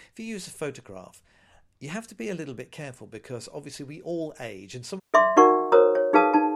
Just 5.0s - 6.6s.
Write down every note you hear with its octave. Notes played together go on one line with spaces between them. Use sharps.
A4 D5 E5 C6 D6
D#4 F#4 A#4 D5 F#5 C#6
F#4 A#4 C5 C#5 A#5 D#6
C#5
D#4 G#4 B4 F5 A5 D#6
D#4 A5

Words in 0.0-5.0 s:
if you use a photograph you have to be a little bit careful because obviously we all age, and some